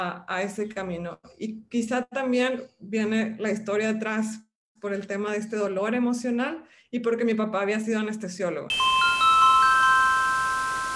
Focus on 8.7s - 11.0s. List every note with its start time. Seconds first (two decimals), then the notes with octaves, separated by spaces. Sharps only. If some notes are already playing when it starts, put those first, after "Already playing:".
Already playing: E7 G7
8.80 C6
9.01 F6
9.21 E6
9.42 C6
9.63 G6
9.83 C6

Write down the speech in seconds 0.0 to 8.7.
a, ese camino. Y quizá también viene la historia atrás por el tema de este dolor emocional y porque mi papá había sido anestesiólogo.